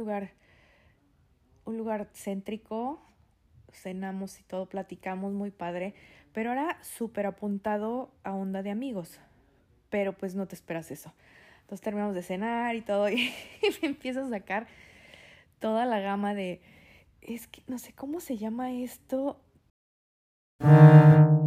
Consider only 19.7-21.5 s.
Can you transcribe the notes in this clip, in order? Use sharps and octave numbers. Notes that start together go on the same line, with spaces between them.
D3 D#3